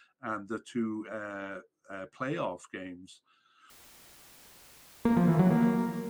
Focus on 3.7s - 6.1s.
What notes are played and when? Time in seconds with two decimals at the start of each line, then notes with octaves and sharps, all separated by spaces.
5.05 A#3
5.17 F3
5.28 E3
5.39 F#3
5.50 A#3